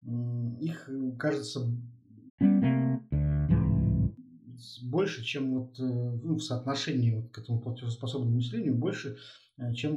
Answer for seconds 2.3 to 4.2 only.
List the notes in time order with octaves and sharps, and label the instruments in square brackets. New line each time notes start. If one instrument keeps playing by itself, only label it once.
[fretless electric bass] G3 B3 C#4
C3 A3 A#3 C4
D2
D1 C2 G#2 E3